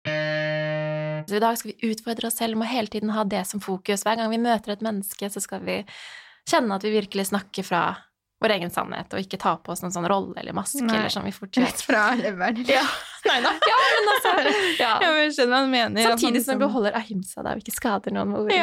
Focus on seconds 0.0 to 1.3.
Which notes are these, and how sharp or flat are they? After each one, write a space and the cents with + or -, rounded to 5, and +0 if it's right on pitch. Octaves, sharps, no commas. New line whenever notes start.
D#3 -15 D#5 -30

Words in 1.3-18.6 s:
Så i dag skal vi utfordre oss selv må hele tiden ha det som fokus. Hver gang vi møter et menneske, så skal vi kjenne at vi virkelig snakker fra vår egen sannhet, og ikke ta på oss noen sånn rolle eller maske, Nei. eller som vi fort. Rett fra leveren. Ja. Nei da. Ja, men altså ja. Ja, men skjønner hva du mener. Samtidig liksom... Som vi liksom- beholder ahimsa, da, og ikke skader noen med ordene.